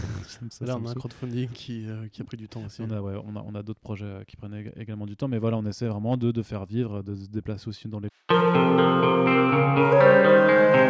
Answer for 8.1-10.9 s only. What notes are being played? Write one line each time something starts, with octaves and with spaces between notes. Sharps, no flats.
F3 A#4
A#4
C3 A4
F3 A#4
C3
C4
C#3
C#3 A#4
C#5
G3 C5
D#3 C5
G#3
C3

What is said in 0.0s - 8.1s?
Ça me- ça- Là, ça on a un crowdfunding qui, euh, qui a pris du temps aussi. On a, ouais, on a, on a d'autres projets qui prennent ég- également du temps, mais voilà, on essaie vraiment de, de faire vivre, de se déplacer aussi dans les